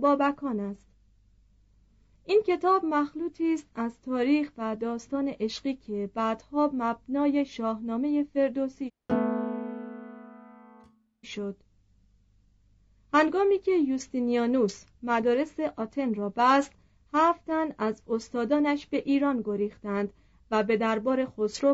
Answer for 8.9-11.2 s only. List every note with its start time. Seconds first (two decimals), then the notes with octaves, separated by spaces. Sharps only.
9.10 A3 B3